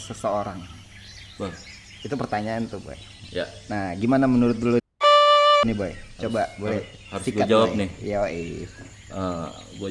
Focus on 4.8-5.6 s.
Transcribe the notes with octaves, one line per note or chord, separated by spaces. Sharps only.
D5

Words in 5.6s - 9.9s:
nih, Boy? Coba boleh harus gua jawab Boy. nih. Yoi. gue